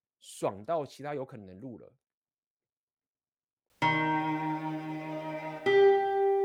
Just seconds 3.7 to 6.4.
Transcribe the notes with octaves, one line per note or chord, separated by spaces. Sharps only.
D#3
G4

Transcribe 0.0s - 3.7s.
爽到其他有可能的路了，